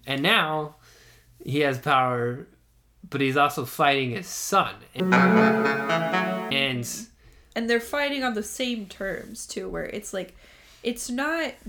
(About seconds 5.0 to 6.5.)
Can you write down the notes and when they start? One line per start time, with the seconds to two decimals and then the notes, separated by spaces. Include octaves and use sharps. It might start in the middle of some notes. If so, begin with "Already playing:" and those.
Already playing: F#3
5.12 B2
5.17 C#3
5.28 A3
5.35 B2
5.40 C#3
5.64 C#3
5.89 E3
6.12 F#3